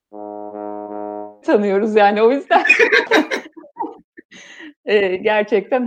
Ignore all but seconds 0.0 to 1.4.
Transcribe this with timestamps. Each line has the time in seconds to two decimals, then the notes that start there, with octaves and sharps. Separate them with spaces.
0.12 G#2
0.51 G#2
0.88 G#2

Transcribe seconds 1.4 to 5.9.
tanıyoruz yani o yüzden. e, gerçekten